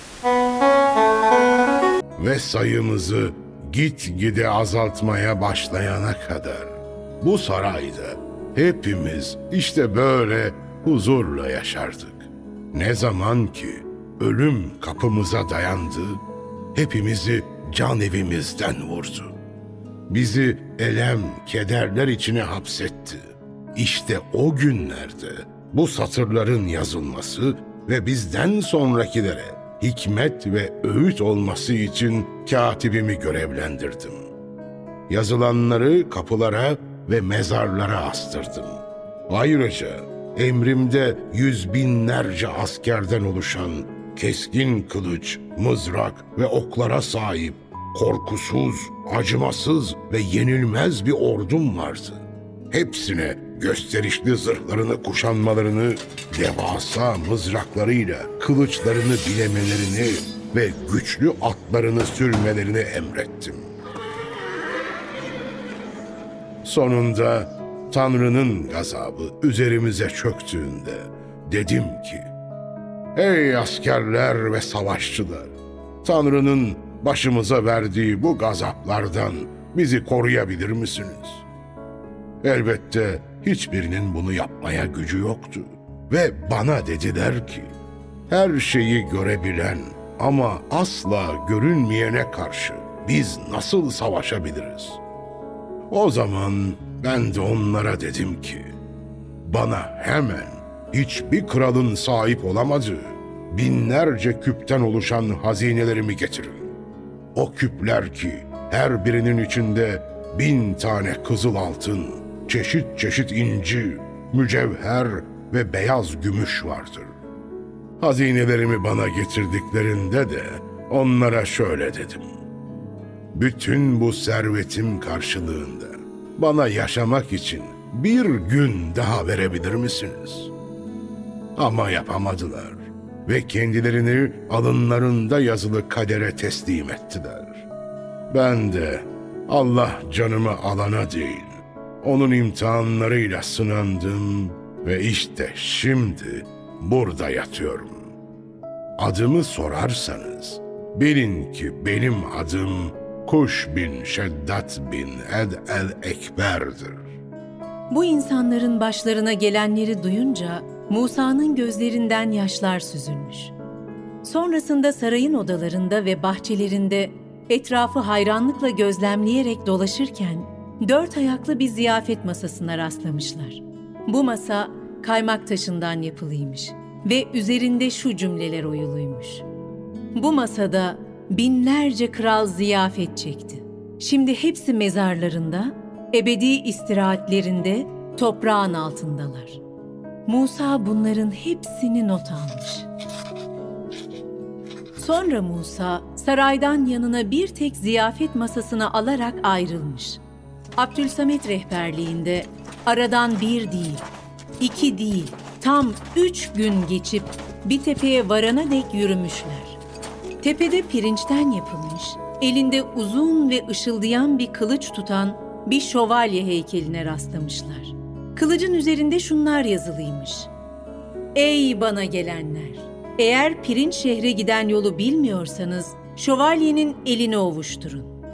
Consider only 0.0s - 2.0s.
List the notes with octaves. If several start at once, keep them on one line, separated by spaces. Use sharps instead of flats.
B3
C#4
A3
A3
B3
B3
C#4
F#4